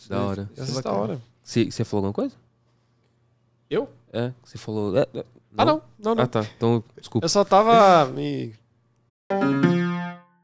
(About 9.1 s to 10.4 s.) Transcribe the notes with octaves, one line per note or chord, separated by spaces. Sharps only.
G3
C#3
C#3
F3